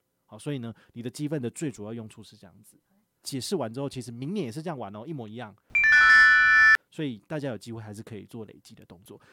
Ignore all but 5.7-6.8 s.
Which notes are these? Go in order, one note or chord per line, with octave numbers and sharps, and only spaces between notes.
D7
A6
F#6
E6
A6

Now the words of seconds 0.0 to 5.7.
好，所以呢，你的积分的最主要用处是这样子。解释完之后，其实明年也是这样玩哦，一模一样。